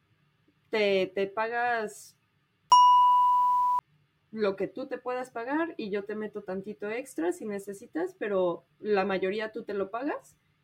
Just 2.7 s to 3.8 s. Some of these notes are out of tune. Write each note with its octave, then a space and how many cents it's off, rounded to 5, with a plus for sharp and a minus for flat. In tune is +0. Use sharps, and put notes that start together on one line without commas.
B5 +5